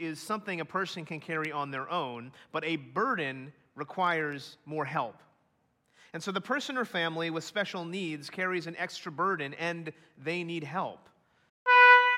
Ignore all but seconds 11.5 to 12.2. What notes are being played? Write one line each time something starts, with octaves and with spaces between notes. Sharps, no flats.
B4